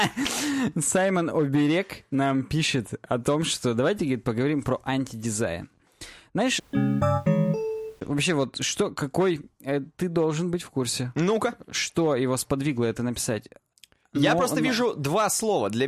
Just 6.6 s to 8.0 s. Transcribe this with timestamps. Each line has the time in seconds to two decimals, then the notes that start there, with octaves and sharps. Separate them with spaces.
6.73 C3 G#3 C#4
7.01 G2 C#3 D5 G#5 D6 E6
7.26 D#3 E3 G#3 C#5
7.54 A4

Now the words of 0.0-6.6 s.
Саймон Оберег нам пишет о том, что давайте, говорит, поговорим про антидизайн. Знаешь,